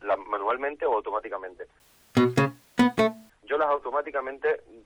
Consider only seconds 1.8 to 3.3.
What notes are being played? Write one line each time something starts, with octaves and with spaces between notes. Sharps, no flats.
B2
C#3
B3
A3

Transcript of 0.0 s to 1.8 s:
manualmente o automáticamente.